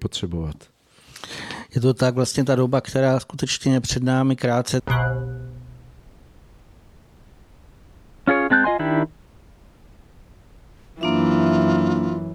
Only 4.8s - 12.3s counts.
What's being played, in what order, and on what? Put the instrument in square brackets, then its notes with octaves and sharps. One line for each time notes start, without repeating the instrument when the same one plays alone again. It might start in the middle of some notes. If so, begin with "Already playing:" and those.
[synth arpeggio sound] G1 C2 B2 F#6
[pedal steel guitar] C#4 F4 G#4 C#5
G#3 C4 A5 F#6 G6
F4 D#5 G#5 C6
D#3 D4 E4 G4
[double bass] F#2 [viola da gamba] E3 [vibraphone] A#3 D4 E5 [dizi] F4